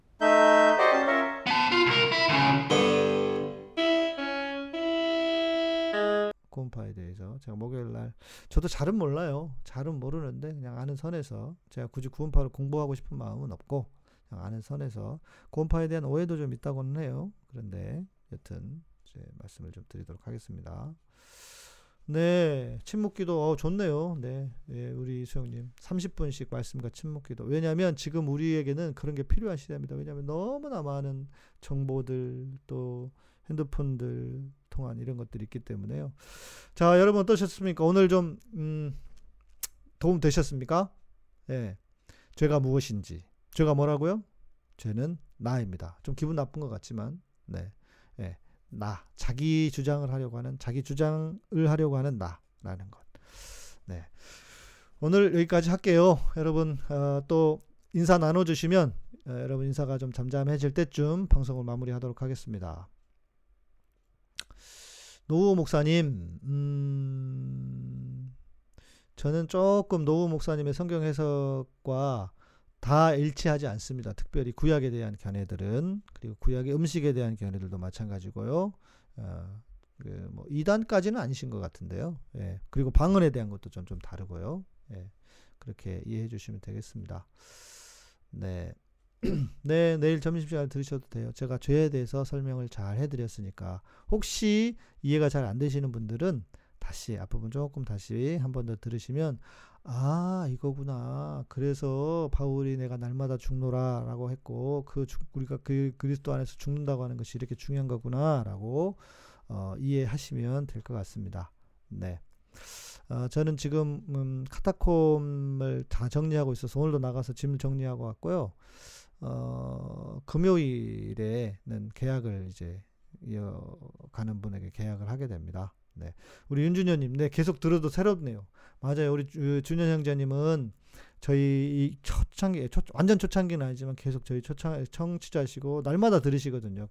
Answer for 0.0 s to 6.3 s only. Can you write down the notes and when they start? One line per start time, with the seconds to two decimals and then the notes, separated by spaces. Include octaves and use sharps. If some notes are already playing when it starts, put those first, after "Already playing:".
0.21 A3 D#4 E5 G6
0.78 F#4 G4 C5 D5 D#5
0.92 C#4 A5
1.07 C#4 F4 A#4 C#5 E5
1.47 B3 A5
1.72 F4
1.86 C2 A#4
2.12 E4
2.29 D2 C#3
2.70 G2 D3 B3
3.77 E4
4.18 C#4
4.74 E4
5.93 G#3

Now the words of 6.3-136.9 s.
구원파에 대해서 제가 목요일 날, 저도 잘은 몰라요. 잘은 모르는데, 그냥 아는 선에서, 제가 굳이 구원파를 공부하고 싶은 마음은 없고, 그냥 아는 선에서, 구원파에 대한 오해도 좀 있다고는 해요. 그런데, 여튼, 제 말씀을 좀 드리도록 하겠습니다. 네, 침묵기도 어, 좋네요. 네, 예, 우리 수영님 30분씩 말씀과 침묵기도. 왜냐하면 지금 우리에게는 그런 게 필요한 시대입니다. 왜냐하면 너무나 많은 정보들 또 핸드폰들 통한 이런 것들이 있기 때문에요. 자, 여러분 어떠셨습니까? 오늘 좀 음, 도움 되셨습니까? 예, 죄가 무엇인지. 죄가 뭐라고요? 죄는 나입니다. 좀 기분 나쁜 것 같지만, 네, 예. 나, 자기 주장을 하려고 하는, 자기 주장을 하려고 하는 나라는 것. 네. 오늘 여기까지 할게요. 여러분, 어, 또 인사 나눠주시면, 어, 여러분 인사가 좀 잠잠해질 때쯤 방송을 마무리하도록 하겠습니다. 노우 목사님, 음, 저는 조금 노우 목사님의 성경 해석과 다 일치하지 않습니다. 특별히 구약에 대한 견해들은 그리고 구약의 음식에 대한 견해들도 마찬가지고요. 어, 그뭐 2단까지는 아니신 것 같은데요. 예. 그리고 방언에 대한 것도 좀 좀 다르고요. 예. 그렇게 이해해 주시면 되겠습니다. 네. 네, 내일 점심시간에 들으셔도 돼요. 제가 죄에 대해서 설명을 잘 해드렸으니까. 혹시 이해가 잘 안 되시는 분들은 다시 앞부분 조금 다시 한 번 더 들으시면 아 이거구나 그래서 바울이 내가 날마다 죽노라라고 했고 그 우리가 그 그리스도 안에서 죽는다고 하는 것이 이렇게 중요한 거구나라고 어, 이해하시면 될 것 같습니다. 네. 어, 저는 지금 음, 카타콤을 다 정리하고 있어서 오늘도 나가서 짐을 정리하고 왔고요. 어, 금요일에는 계약을 이제 이어가는 분에게 계약을 하게 됩니다. 네. 우리 윤준현님, 네, 계속 들어도 새롭네요. 맞아요. 우리 주, 준현 형제님은 저희 초창기, 초, 완전 초창기는 아니지만 계속 저희 초창, 청취자시고, 날마다 들으시거든요.